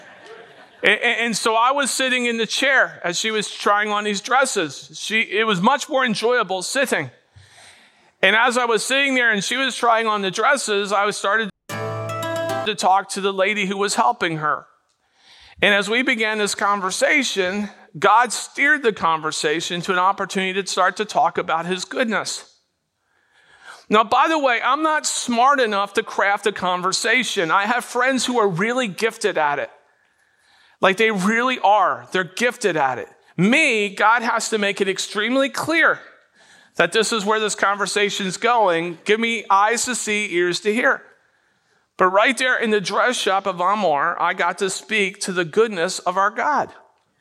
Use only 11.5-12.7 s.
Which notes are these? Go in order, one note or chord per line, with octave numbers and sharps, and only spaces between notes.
A2 E3 A3 D5
E5
E4
E4
C4 G4